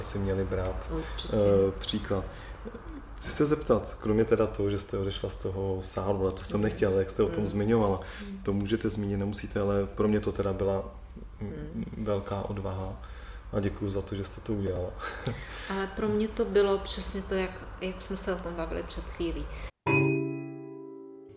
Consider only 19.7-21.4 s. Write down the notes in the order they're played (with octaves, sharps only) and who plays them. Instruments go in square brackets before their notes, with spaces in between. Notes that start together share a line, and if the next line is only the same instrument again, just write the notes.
[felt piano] C#3 E4 G4 B5 D#7